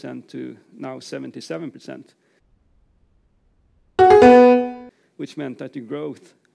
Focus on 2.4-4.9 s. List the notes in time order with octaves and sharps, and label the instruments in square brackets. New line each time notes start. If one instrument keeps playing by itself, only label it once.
[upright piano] F#4
G#4
B3